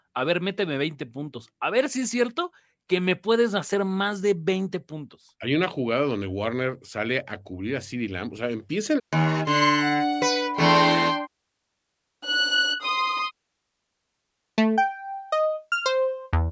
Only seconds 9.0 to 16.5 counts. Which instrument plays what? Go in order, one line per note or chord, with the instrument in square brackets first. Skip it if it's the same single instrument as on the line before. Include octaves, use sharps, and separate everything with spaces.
[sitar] D#2
[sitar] D3 [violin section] C6 F#6
[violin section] F#5
[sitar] B4
[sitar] E2 A3 [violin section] D4 G5 C6
[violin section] F#6
C6 D#6
[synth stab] A3
G5
D#5
F6
C5
E2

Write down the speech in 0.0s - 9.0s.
A ver, méteme 20 puntos. A ver si es cierto que me puedes hacer más de 20 puntos. Hay una jugada donde Warner sale a cubrir a CeeDee Lamb, o sea, empieza en